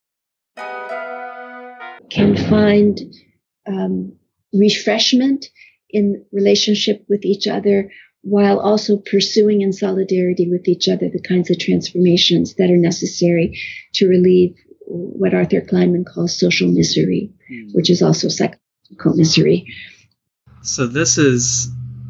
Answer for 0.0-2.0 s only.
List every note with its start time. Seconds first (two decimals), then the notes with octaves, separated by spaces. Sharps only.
0.57 G3 G#3 B3 D#5 G#5 D#6
0.89 B3 E5 F5
1.80 B3 F4 A#4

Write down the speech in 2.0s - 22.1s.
can find um, refreshment in relationship with each other while also pursuing in solidarity with each other the kinds of transformations that are necessary to relieve what Arthur Kleinman calls social misery, mm. which is also psychological misery. So this is